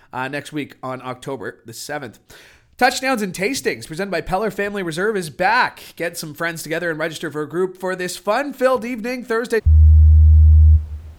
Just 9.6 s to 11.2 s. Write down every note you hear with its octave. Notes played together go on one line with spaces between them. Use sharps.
D#2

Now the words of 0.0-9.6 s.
uh, next week on October the seventh. Touchdowns and Tastings, presented by Peller Family Reserve, is back. Get some friends together and register for a group for this fun filled evening, Thursday,